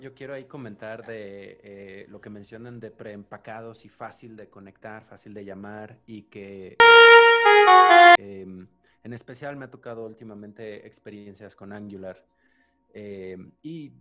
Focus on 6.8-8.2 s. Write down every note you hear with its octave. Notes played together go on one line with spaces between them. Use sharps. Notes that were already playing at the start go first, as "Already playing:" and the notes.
Already playing: A#4
G#4
F#4
F4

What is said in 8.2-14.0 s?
em, en especial me ha tocado últimamente experiencias con Angular em, y